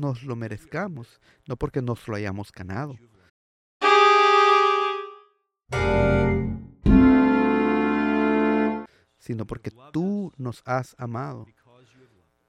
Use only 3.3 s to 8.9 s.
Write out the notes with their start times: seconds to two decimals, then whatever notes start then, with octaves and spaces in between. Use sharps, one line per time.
3.82 G4 G#4
5.72 F1 F#2 G3 D4 G#4 A#4 F5 F#5
6.86 D2 G3 A3 C4 F4